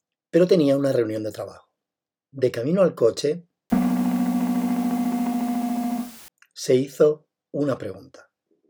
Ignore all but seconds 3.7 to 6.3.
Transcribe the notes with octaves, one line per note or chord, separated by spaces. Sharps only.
F#3 A#3 B3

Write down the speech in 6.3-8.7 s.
se hizo una pregunta.